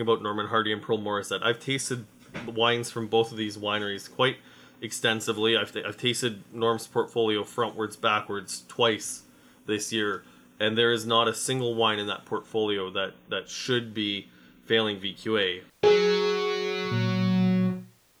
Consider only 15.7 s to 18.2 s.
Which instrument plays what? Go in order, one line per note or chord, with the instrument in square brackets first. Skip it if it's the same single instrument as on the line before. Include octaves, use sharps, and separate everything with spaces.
[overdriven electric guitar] F#3 [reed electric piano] G#4
[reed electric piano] A#2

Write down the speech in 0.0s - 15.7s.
about Norman Hardie and Pearl Morissette. I've tasted wines from both of these wineries quite extensively. I've, I've tasted Norm's portfolio frontwards, backwards twice this year, and there is not a single wine in that portfolio that that should be failing VQA.